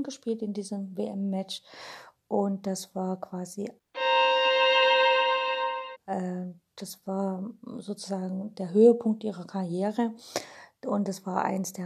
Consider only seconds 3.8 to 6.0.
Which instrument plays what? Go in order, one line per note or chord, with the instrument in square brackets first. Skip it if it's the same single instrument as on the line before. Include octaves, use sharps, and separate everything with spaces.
[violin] C5 A#5